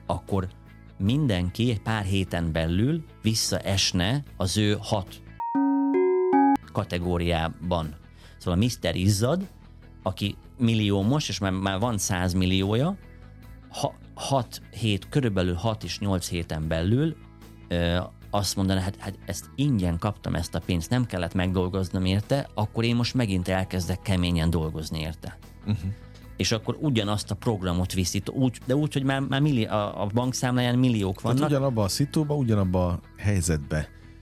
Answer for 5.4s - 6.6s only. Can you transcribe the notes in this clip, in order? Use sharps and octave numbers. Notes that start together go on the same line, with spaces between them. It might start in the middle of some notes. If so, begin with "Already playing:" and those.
Already playing: A#5
C#4
F#4
C#4 G#5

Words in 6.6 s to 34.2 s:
kategóriában. Szóval a Mr. Izzad, aki milliómos, és már, már van 100 milliója, 6 hét, körülbelül 6 és 8 héten belül ö, azt mondaná, hát, hát ezt ingyen kaptam ezt a pénzt, nem kellett megdolgoznom érte, akkor én most megint elkezdek keményen dolgozni érte. Uh-huh. És akkor ugyanazt a programot viszi, úgy, de úgy, hogy már, már milli, a, a bankszámláján milliók vannak. Tehát ugyanabba a szitóba, ugyanabba a helyzetbe